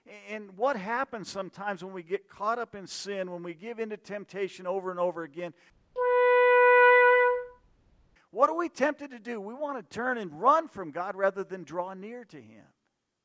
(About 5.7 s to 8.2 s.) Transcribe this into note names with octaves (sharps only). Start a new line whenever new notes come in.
B4